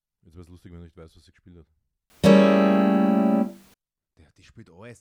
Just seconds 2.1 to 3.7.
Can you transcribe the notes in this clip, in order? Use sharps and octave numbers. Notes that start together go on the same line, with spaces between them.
G3 A3 A#3 C#4 E4 G#4